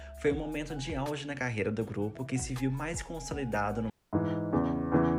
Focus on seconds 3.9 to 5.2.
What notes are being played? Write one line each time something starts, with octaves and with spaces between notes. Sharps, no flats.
G#2 E3
E2 C#3 E3
E2 C#3 E3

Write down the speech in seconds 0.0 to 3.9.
foi um momento de auge na carreira do grupo que se viu mais consolidado no